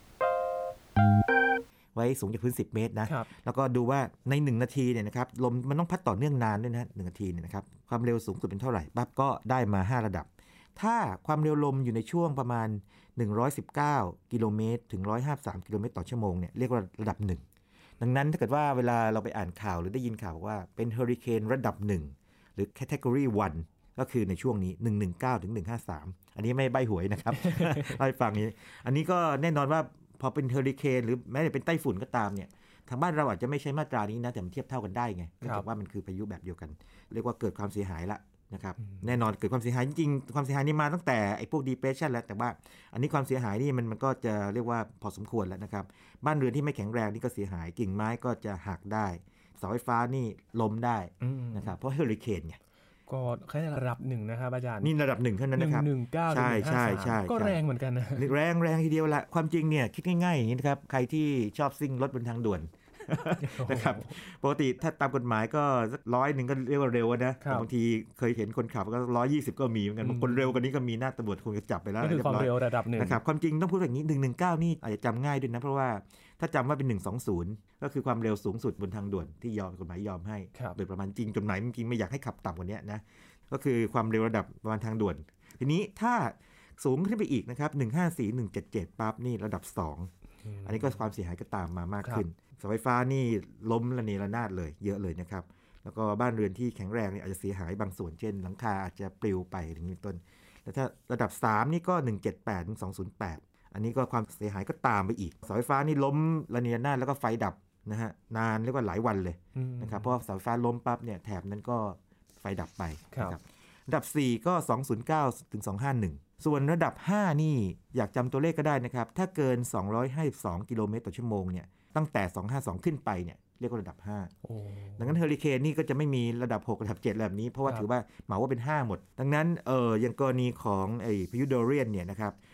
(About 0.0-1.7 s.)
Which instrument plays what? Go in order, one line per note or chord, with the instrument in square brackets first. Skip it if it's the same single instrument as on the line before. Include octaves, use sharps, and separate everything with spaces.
[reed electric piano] C5 D#5 F5
[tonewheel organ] G#2 [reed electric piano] F5 G5
[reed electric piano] C4 A#4 [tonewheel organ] G5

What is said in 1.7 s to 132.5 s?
ไว้สูงจากพื้น 10 เมตรนะครับแล้วก็ดูว่า ใน 1 นาทีเนี่ยนะครับลมมันต้องพัดต่อเนื่องนานด้วยนะหนึ่งนาทีเนี่ยนะครับความเร็วสูงสุดเป็นเท่าไหร่ปั๊บก็ได้มา 5 ระดับ ถ้าความเร็วลมอยู่ในช่วงประมาณ 119 กิโลเมตรถึง 153 กิโลเมตรต่อชั่วโมงเนี่ยเรียกว่าระดับหนึ่ง ดังนั้นถ้าเกิดว่าเวลาเราไปอ่านข่าวหรือได้ยินข่าวบอกว่าเป็นเฮอริเคนระดับหนึ่ง หรือ category 1 ก็คือในช่วงนี้ 119ถึง 153 อันนี้ไม่ใบหวยนะครับ เล่าให้ฟังนี้อันนี้ก็แน่นอนว่าพอเป็นเฮอริเคนหรือแม้แต่เป็นไต้ฝุ่นก็ตามเนี่ยทางบ้านเราอาจจะไม่ใช้มาตรานี้นะ แต่มันเทียบเท่ากันได้ไงเนื่องจากว่ามันคือพายุแบบเดียวกันเรียกว่าเกิดความเสียหายละนะครับ แน่นอนเกิดความเสียหายจริงๆความเสียหายนี่มาตั้งแต่ไอ้พวก depression แล้วแต่ว่า อันนี้ความเสียหายนี่มันมันก็จะเรียกว่าพอสมควรแล้วนะครับบ้านเรือนที่ไม่แข็งแรงนี่ก็เสียหายกิ่งไม้ก็จะหักได้เสาไฟฟ้านี่ล้มได้อืมนะครับเพราะเฮอริเคนไงก็แค่ระดับหนึ่งนะครับอาจารย์นี่ระดับหนึ่งเท่านั้นหนึ่งนะครับหนึ่งเก้าใช่ใช่ใช่ก็ใช่แรงเหมือนกันนะแรงแรงทีเดียวละความจริงเนี่ยคิดง่ายๆอย่างนี้นะครับใครที่ชอบซิ่งรถบนทางด่วนนะครับปกติถ้าตามกฎหมายก็สักร้อยหนึ่งก็เรียกว่าเร็วนะครับแต่บางทีเคยเห็นคนขับก็ร้อยยี่สิบก็มีเหมือนกันบางคนเร็วกว่านี้ก็มีหน้าตำรวจคงจะจับไปแล้วก็คือความเร็วระดับหนึ่งนะครับความจริงต้องพูดอย่างนี้หนึ่งหนึ่งเก้านี่อาจจะจำง่ายด้วยนะ เพราะว่าถ้าจำว่าเป็นหนึ่งสองศูนย์ก็คือความเร็วสูงสุดบนทางด่วนที่ยอมกฎหมายยอมให้ครับโดยประมาณจริงกฎหมายจริงๆไม่อยากให้ขับต่ำกว่านี้นะก็คือความเร็วระดับประมาณทางด่วนทีนี้ถ้าสูงขึ้นไปอีกนะครับ 154 177ปั๊บนี่ระดับ 2 อันนี้ก็ความเสียหายก็ตามมามากขึ้นเสาไฟฟ้านี่ ล้มระเนระนาดเลยเยอะเลยนะครับแล้วก็บ้านเรือนที่แข็งแรงเนี่ยอาจจะเสียหายบางส่วนเช่น หลังคาอาจจะปลิวไปอย่างนี้เป็นต้น แล้วถ้าระดับ 3 นี่ก็ 178ถึง 208 อันนี้ก็ความเสียหายก็ตามไปอีกเสาไฟฟ้านี่ล้ม ระเนระนาดแล้วก็ไฟดับนะฮะนานเรียกว่าหลายวันเลยอืมนะครับเพราะเสาไฟฟ้าล้มปั๊บเนี่ยแถบนั้นก็ไฟดับไปครับนะ ระดับ 4 ก็ 209ถึง 251 ส่วนระดับ 5 นี่ อยากจำตัวเลขก็ได้นะครับ ถ้าเกิน 252 กิโลเมตรต่อชั่วโมงเนี่ย ตั้งแต่ 252 ขึ้นไปเนี่ยเรียกว่าระดับ5โอ้ ดังนั้นเฮอริเคนนี่ก็จะไม่มีระดับ 6 ระดับ 7 แบบนี้ เพราะว่าครับถือว่าเหมาว่าเป็น 5 หมด ดังนั้นเอออย่างกรณีของไอ้พายุโดเรียนเนี่ยนะครับ